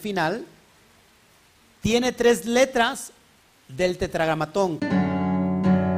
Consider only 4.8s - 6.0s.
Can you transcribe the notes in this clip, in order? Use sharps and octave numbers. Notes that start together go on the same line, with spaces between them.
D4
F#2 D3 F#3 C#4
F#2 D3 F#3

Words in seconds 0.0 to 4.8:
final, tiene tres letras del tetragramatón,